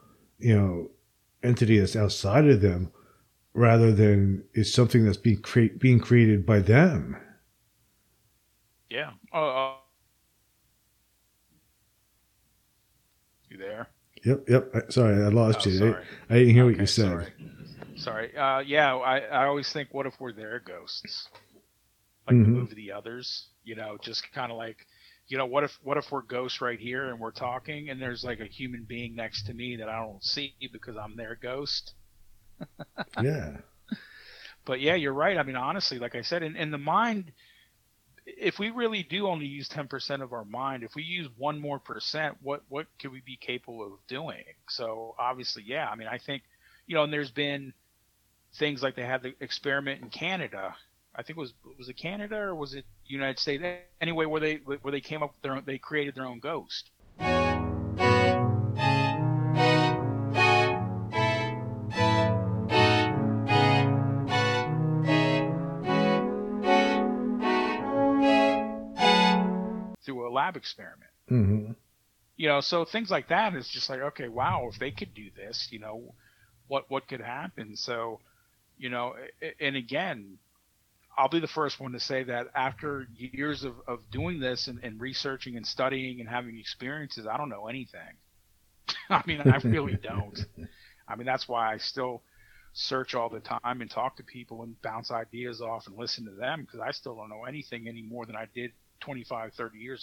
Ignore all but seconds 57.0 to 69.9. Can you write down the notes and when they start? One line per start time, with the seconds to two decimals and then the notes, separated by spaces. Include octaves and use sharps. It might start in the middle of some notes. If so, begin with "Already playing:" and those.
57.19 E2 G#2 D#4 F#4 C#5 G#5
57.98 F#2 A2 B3 F#4 C#5
58.38 G#2 B2
58.77 A2 C#3 G#4 D#5 A5
59.16 B2 D#3
59.56 D#4 F#4 B4 D#5 F#5
59.95 A2 C#3
60.35 F#4 A4 D#5 G#5
60.73 F#2 A2
61.13 G#2 B2 E4 A4 E5
61.91 F#2 A2 E4 B4 E5 A5
62.70 F#2 A2 D#4 F#4 A4 D#5 F#5
63.10 A2 C#3
63.49 A2 C#3 B3 D#4 G#4 D#5 F#5
64.27 A2 C#3 F#4 B4 F#5 A5
64.66 B2 D#3
65.07 D#4 G#4 C#5 E5
65.45 C#3 E3
65.85 E3 G#3 C#4 F#4 B4
66.24 G#3 B3
66.64 C#4 F#4 A4
67.42 A3 D#4 F#4
67.81 A3 C#4
68.22 G#4 C#5 E5 G#5
68.99 F#3 A3 G#4 B4 F#5 A5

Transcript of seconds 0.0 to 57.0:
you know, entity that's outside of them, rather than it's something that's being create being created by them. Yeah. Uh, uh, you there? Yep. Yep. Sorry, I lost oh, you. I, I, didn't hear okay, what you said. Sorry. Sorry. Uh, yeah, I, I always think, what if we're their ghosts? Like mm-hmm. the movie The Others, you know, just kind of like, you know, what if what if we're ghosts right here and we're talking and there's like a human being next to me that I don't see because I'm their ghost? Yeah. But yeah, you're right. I mean, honestly, like I said, in, in the mind, if we really do only use 10% of our mind, if we use one more percent, what what could we be capable of doing? So obviously, yeah. I mean, I think, you know, and there's been things like they had the experiment in Canada. I think it was was it Canada or was it United States? Anyway, where they where they came up with their own, they created their own ghost